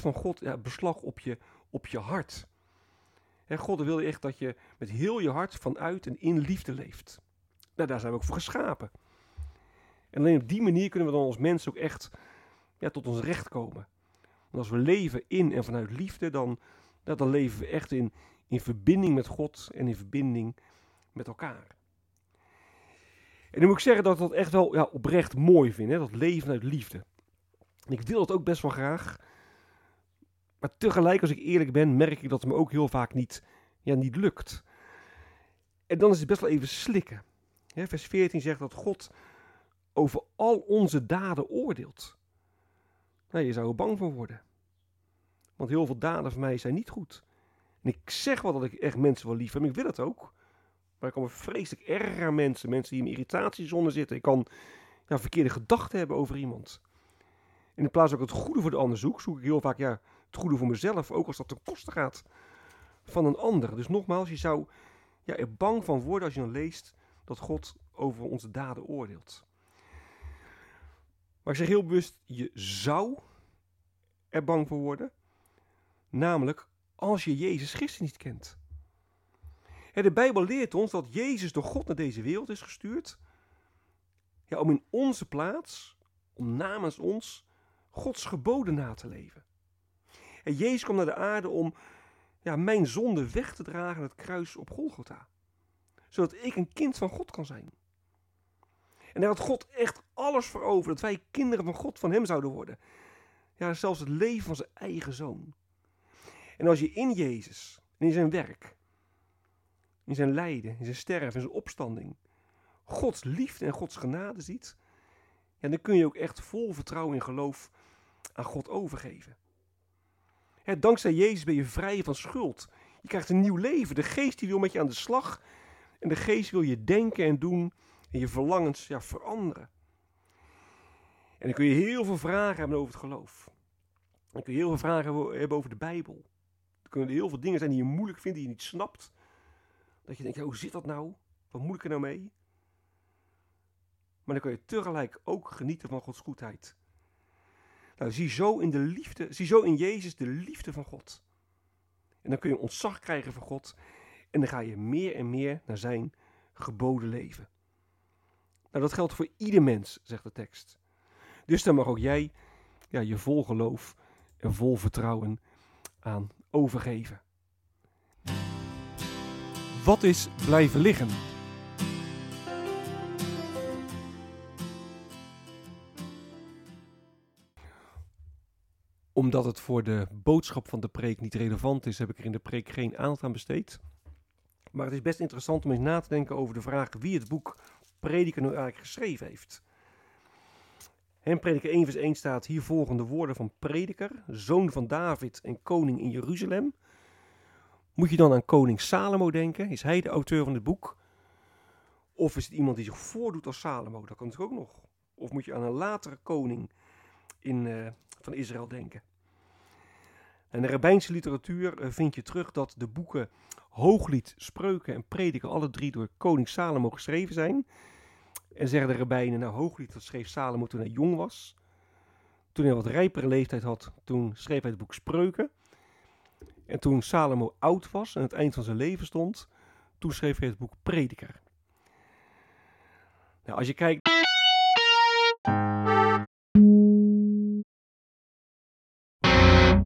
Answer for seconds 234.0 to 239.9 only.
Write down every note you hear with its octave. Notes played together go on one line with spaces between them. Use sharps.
E4
F#5
A#4
G#2 G5
G4 A4
G#3
A#1 F2 F#3 C4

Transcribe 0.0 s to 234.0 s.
van God ja, beslag op je, op je hart. En God wil echt dat je met heel je hart vanuit en in liefde leeft. Nou, daar zijn we ook voor geschapen. En alleen op die manier kunnen we dan als mensen ook echt ja, tot ons recht komen. Want als we leven in en vanuit liefde, dan, dan leven we echt in, in verbinding met God en in verbinding met elkaar. En dan moet ik zeggen dat ik dat echt wel ja, oprecht mooi vind, hè? dat leven uit liefde. En ik wil dat ook best wel graag. Maar tegelijk, als ik eerlijk ben, merk ik dat het me ook heel vaak niet, ja, niet lukt. En dan is het best wel even slikken. vers 14 zegt dat God over al onze daden oordeelt. Nou, je zou er bang voor worden. Want heel veel daden van mij zijn niet goed. En ik zeg wel dat ik echt mensen wel lief heb, ik wil het ook. Maar ik kan me vreselijk erger aan mensen. Mensen die in irritatiezone zitten. Ik kan ja, verkeerde gedachten hebben over iemand. In plaats ik het goede voor de ander zoek, zoek ik heel vaak ja, het goede voor mezelf. Ook als dat ten koste gaat van een ander. Dus nogmaals, je zou ja, er bang van worden als je dan leest dat God over onze daden oordeelt. Maar ik zeg heel bewust, je zou er bang voor worden. Namelijk als je Jezus Christus niet kent. De Bijbel leert ons dat Jezus door God naar deze wereld is gestuurd. Ja, om in onze plaats, om namens ons, Gods geboden na te leven. En Jezus kwam naar de aarde om ja, mijn zonde weg te dragen aan het kruis op Golgotha. Zodat ik een kind van God kan zijn. En daar had God echt alles voor over, dat wij kinderen van God, van Hem zouden worden. Ja, zelfs het leven van zijn eigen zoon. En als je in Jezus, in zijn werk, in zijn lijden, in zijn sterven, in zijn opstanding, Gods liefde en Gods genade ziet, ja, dan kun je ook echt vol vertrouwen en geloof aan God overgeven. dankzij Jezus ben je vrij van schuld. Je krijgt een nieuw leven. De geest die wil met je aan de slag. En de geest wil je denken en doen en je verlangens ja, veranderen. En dan kun je heel veel vragen hebben over het geloof. Dan kun je heel veel vragen hebben over de Bijbel. Er kunnen heel veel dingen zijn die je moeilijk vindt, die je niet snapt. Dat je denkt, hoe zit dat nou? Wat moet ik er nou mee? Maar dan kun je tegelijk ook genieten van Gods goedheid. Nou, zie zo in de liefde, zie zo in Jezus de liefde van God. En dan kun je ontzag krijgen van God. En dan ga je meer en meer naar zijn geboden leven. Nou, dat geldt voor ieder mens, zegt de tekst. Dus dan mag ook jij ja, je vol geloof en vol vertrouwen aan overgeven. Wat is blijven liggen? Omdat het voor de boodschap van de preek niet relevant is, heb ik er in de preek geen aandacht aan besteed. Maar het is best interessant om eens na te denken over de vraag wie het boek Prediker nu eigenlijk geschreven heeft. In Prediker 1 vers 1 staat hier volgende woorden van Prediker, zoon van David en koning in Jeruzalem. Moet je dan aan koning Salomo denken? Is hij de auteur van het boek? Of is het iemand die zich voordoet als Salomo? Dat kan natuurlijk ook nog. Of moet je aan een latere koning in, uh, van Israël denken? In de rabbijnse literatuur uh, vind je terug dat de boeken Hooglied, Spreuken en Prediker alle drie door koning Salomo geschreven zijn. En zeggen de rabbijnen, nou Hooglied dat schreef Salomo toen hij jong was. Toen hij wat rijpere leeftijd had, toen schreef hij het boek Spreuken. En toen Salomo oud was en het eind van zijn leven stond, toen schreef hij het boek Prediker. Nou, als je kijkt